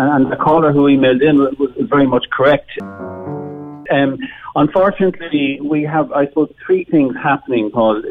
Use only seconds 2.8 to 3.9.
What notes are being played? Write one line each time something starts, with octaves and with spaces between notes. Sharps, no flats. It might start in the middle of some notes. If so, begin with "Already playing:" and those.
Already playing: G2
F#2
D3